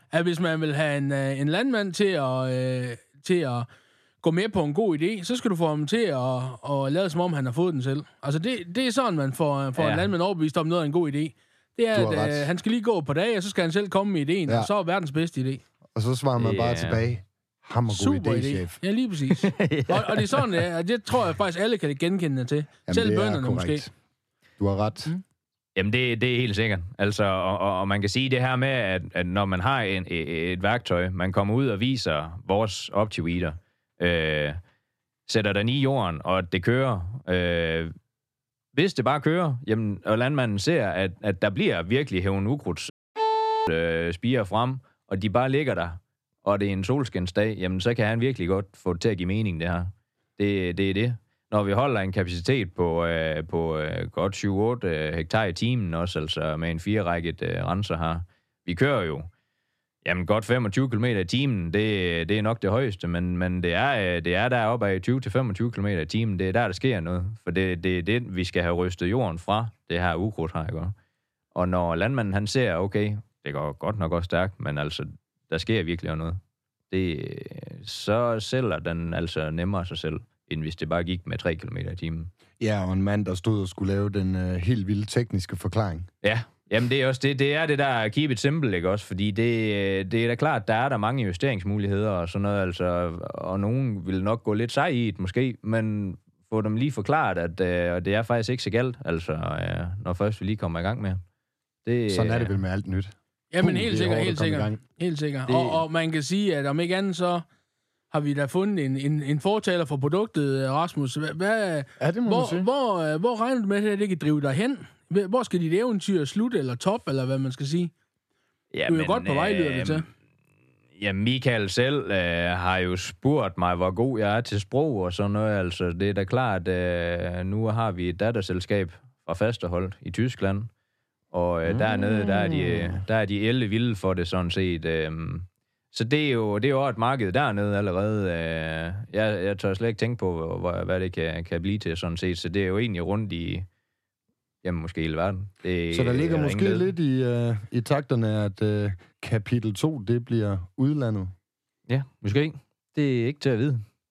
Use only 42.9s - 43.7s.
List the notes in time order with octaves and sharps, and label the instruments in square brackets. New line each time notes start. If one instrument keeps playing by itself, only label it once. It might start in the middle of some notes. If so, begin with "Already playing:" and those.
[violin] A4